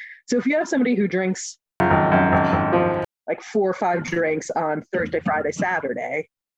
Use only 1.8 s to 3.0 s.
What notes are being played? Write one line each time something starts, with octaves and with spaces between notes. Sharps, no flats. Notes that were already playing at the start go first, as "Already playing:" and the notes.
Already playing: F#2 C#3 F4
G#1
F#2
G#1
G#1
F3